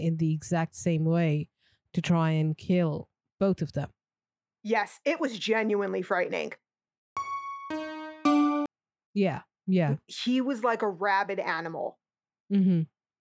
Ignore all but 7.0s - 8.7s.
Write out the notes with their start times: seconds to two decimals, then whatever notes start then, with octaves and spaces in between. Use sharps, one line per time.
7.17 C#6
7.70 D#4
8.25 D4 F#5 D6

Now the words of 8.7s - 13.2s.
Yeah. Yeah. He was like a rabid animal, hmm